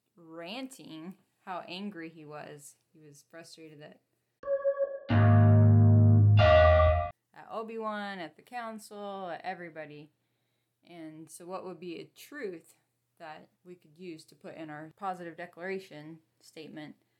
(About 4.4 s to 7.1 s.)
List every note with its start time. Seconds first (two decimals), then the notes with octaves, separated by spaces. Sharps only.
4.43 C#5
5.10 D#2 G#2
6.39 E2 D#5 F5 D6